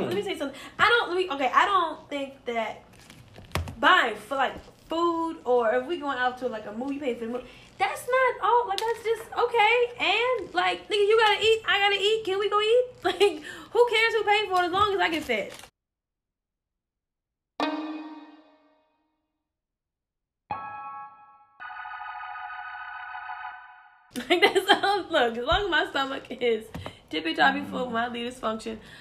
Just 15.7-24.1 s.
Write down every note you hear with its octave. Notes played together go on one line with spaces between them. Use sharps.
D4 D#4
G#5 C#6 E6
F#5 G#5 A5 B5 D#6 F#6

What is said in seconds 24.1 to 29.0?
Like that's all. Look, as long as my stomach is tippy toppy full, my leaders function,